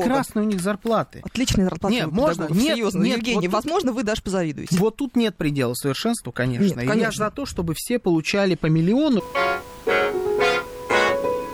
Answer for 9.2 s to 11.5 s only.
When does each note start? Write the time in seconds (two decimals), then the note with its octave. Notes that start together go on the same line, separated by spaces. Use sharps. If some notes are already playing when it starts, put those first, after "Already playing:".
Already playing: B4
9.36 C#3 F#3 C#4 F4
9.87 G#2 F#3 C#4 A#4
10.00 G#4
10.14 F#4
10.25 G#4
10.38 C#3 F3 B3 F4 B4
10.89 A#2 G#3 C#4 F#4 B4
11.07 C#5
11.24 B4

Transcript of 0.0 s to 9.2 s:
Прекрасные у них зарплаты. Отличные зарплаты Не, у можно- педагогов. нет, Серьезно, нет, Евгений, вот тут- возможно, вы даже позавидуете. Вот тут нет предела совершенству, конечно. Нет, И я конечно. за то, чтобы все получали по миллиону,